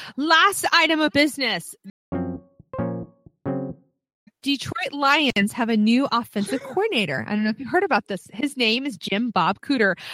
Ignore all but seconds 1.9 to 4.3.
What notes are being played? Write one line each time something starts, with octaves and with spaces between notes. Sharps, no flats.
F#2 F3 C4 C#5
C5
A#2 F3 A#3 C#4 C#5
C#3 F#3 C4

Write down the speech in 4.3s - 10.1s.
Detroit Lions have a new offensive coordinator. I don't know if you heard about this. His name is Jim Bob Cooter.